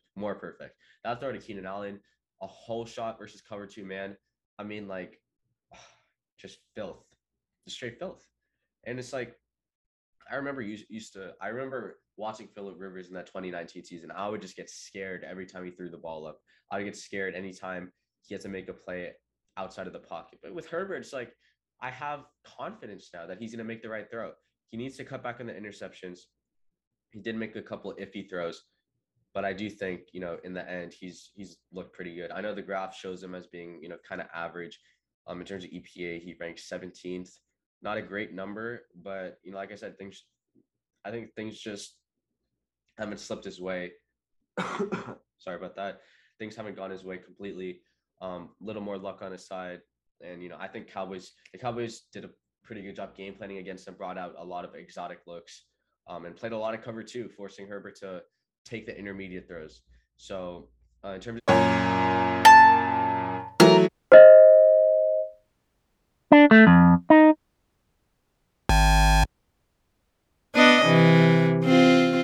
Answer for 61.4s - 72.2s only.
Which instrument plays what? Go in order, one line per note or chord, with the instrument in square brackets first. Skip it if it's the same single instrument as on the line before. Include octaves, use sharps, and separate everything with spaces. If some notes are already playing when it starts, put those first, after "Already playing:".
[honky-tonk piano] F#2 A#2 C#5
[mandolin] A5
[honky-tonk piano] E3 F#3 A3 [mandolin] A#4
[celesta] C5 D#5
[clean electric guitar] D4
A3
F2
D#4
[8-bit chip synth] G#1
[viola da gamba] B3 D4 D#5
C3 E3
C4 F4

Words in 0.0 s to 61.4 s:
more perfect. That throw to Keenan Allen, a hole shot versus cover two man. I mean, like, just filth, just straight filth. And it's like, I remember used, used to, I remember watching Philip Rivers in that 2019 season, I would just get scared every time he threw the ball up. I would get scared anytime he had to make a play outside of the pocket. But with Herbert, it's like I have confidence now that he's going to make the right throw. He needs to cut back on the interceptions. He did make a couple iffy throws, but I do think you know in the end he's he's looked pretty good. I know the graph shows him as being you know kind of average. Um, in terms of EPA, he ranks 17th. Not a great number, but you know, like I said, things. I think things just haven't slipped his way. Sorry about that. Things haven't gone his way completely. Um, little more luck on his side, and you know I think Cowboys the Cowboys did a pretty good job game planning against him. Brought out a lot of exotic looks, um, and played a lot of cover two, forcing Herbert to take the intermediate throws. So uh, in terms